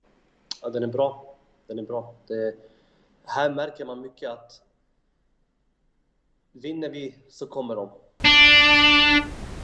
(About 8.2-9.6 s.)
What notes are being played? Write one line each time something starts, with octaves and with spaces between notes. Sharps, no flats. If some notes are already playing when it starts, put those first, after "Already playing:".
D4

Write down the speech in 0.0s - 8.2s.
Ja, den är bra. Den är bra. Det, här märker man mycket att vinner vi så kommer de.